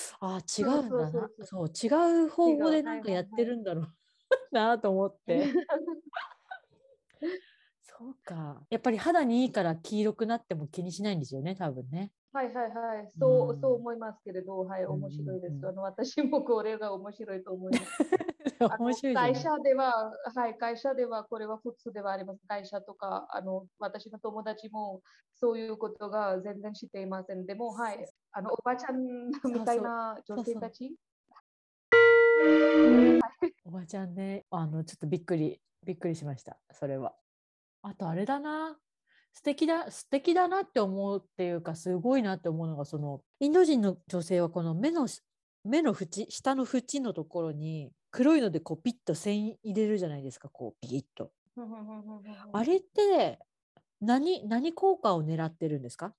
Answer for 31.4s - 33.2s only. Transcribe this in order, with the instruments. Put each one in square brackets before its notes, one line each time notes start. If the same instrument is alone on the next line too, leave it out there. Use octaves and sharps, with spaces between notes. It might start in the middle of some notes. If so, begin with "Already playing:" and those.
[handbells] A#4 B6
[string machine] D#4 D5
B3 E4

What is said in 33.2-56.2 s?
おばちゃんね、あの、ちょっとびっくり、びっくりしました、それは。あと、あれだな。素敵だ、素敵だなって思うっていうか、すごいなって思うのが、その、インド人の女性はこの目の、目の縁、下の縁のところに、黒いのでこうピッと線入れるじゃないですか、こうピッと。あれって何、何効果を狙ってるんですか？